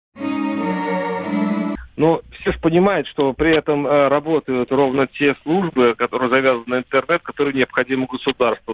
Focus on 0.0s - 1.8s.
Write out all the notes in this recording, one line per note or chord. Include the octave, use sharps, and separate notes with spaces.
G#3 C#4 D#4
F#3 D4 A#4 C#5
F#3 G#3 A3 D4 E4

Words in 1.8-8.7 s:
Но все же понимают, что при этом э, работают ровно те службы, которые завязаны на интернет, которые необходимы государству.